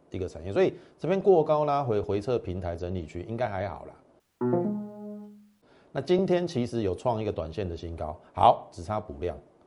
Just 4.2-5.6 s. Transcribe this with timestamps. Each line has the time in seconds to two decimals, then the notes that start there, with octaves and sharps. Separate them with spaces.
4.41 B2
4.53 F3
4.64 G#3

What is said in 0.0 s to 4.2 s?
一个产业。所以这边过高拉回回撤平台整理区，应该还好啦。